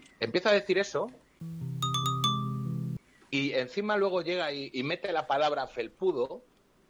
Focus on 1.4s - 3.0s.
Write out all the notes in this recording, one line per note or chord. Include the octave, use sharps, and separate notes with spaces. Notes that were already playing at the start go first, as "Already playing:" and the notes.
E3
C3
C3 D#6
D6
C3 D#6
G#3 D6
C3
E3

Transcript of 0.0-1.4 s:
Empieza a decir eso